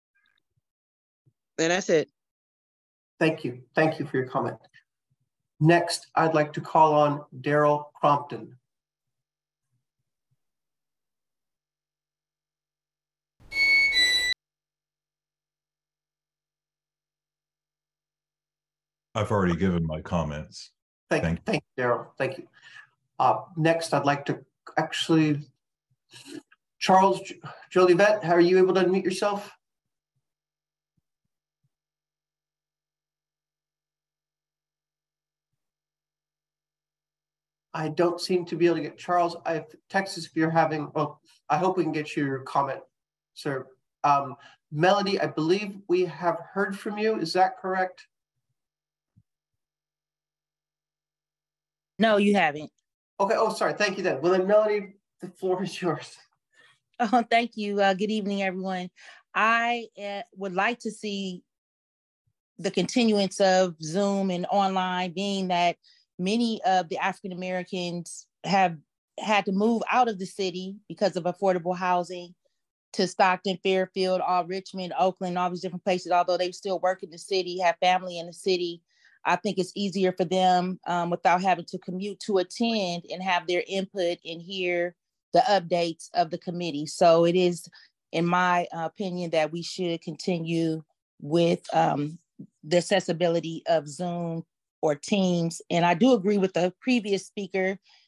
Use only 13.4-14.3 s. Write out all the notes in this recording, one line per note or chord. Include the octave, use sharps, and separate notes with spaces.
C#7
B6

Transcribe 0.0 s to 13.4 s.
And that's it. Thank you. Thank you for your comment. Next, I'd like to call on Daryl Crompton.